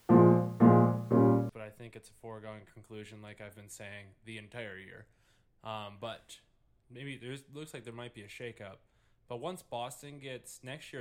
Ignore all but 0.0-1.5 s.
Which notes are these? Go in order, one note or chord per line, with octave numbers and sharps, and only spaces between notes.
A#2 F3 G#3
A#2 F3 G#3
A#2 G3 C#4